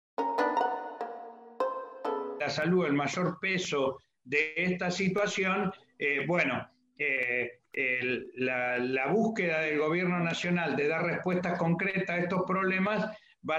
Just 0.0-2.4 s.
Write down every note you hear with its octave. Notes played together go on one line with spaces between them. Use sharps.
C#4 A#4
D#3 B3 D4
F#5 A#5
A#3
C5
C#3 B3 A4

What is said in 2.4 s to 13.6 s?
la salud el mayor peso de esta situación, eh, bueno, eh, la, búsqueda del gobierno nacional de dar respuestas concretas a estos problemas va a